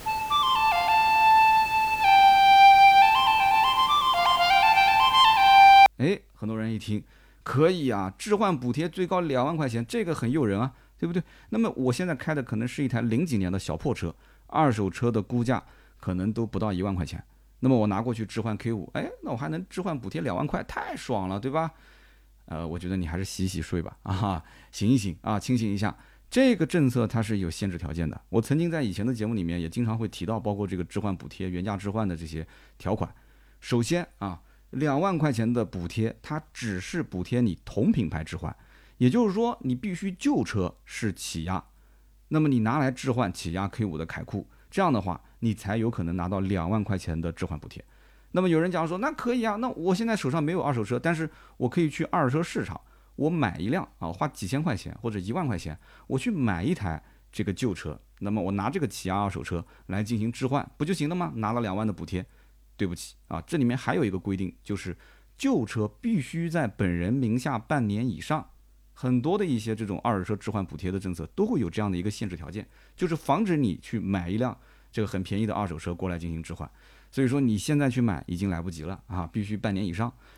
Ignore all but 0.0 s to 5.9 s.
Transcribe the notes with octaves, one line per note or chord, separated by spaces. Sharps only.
A5
D6
C6
A5
F5
A5
A5
G5
A5
C6
A5
G5
A5
C6
C6
D6
C6
F5
C6
F5
G5
A5
G5
A5
C6
C6
A5
G5